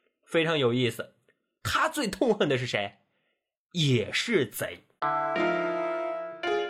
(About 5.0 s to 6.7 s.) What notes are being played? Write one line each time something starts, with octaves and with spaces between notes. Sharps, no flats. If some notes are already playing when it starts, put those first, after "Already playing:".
D3 E4
F3 D#4 F4 A#4
F4 G#4 D5